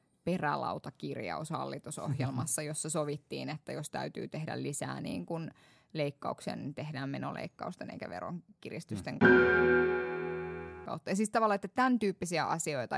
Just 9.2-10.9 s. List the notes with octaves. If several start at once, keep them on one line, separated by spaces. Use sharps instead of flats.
E2 F#3 F6 G6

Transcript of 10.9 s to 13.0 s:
kautta. Ja siis tavallaan, että tämän tyyppisiä asioita.